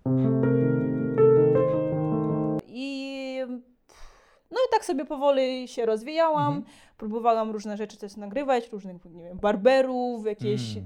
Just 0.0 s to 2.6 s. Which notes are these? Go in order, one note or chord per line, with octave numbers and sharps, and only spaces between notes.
C3
A3
C3 A#4
D#3
C3
A3
C3 A4
D#3
D#3 C5
D#4
D#3
A3
D#3